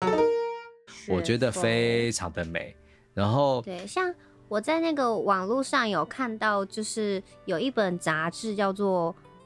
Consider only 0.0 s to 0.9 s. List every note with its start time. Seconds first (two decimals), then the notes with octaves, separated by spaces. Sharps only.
0.02 F#3
0.07 A4
0.13 D#4
0.18 A#4